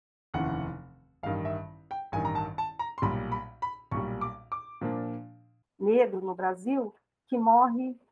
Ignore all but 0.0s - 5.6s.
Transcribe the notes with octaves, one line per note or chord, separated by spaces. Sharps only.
F1 D#2 C#3 E3 F#5
A1 G2 D#3 F5
E5
G5
A1 G2 D#3 G#5
A#5
A5
A5
A#5
C6
B1 A#2 G3 B5
B5
B5
B1 A#2 G3 C#6
D6
D6
A#2 F3 A#3 D4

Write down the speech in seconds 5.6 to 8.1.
negro no Brasil, que morre